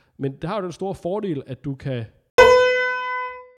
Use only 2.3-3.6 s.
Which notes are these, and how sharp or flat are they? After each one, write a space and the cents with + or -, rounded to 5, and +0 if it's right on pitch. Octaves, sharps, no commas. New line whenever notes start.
B4 +25